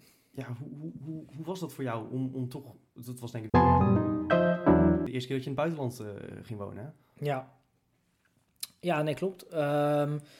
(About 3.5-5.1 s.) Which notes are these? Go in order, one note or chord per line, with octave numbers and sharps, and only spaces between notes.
F2 C3 B3 G#5 A5 C6
F#2 A#2 G3 D#6
D#4
F3 C5 D#5 E5 G6
E2 E3 F#3 D4 E4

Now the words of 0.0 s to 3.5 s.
ja, hoe, hoe, hoe, was dat voor jou om, om toch, dat was denk ik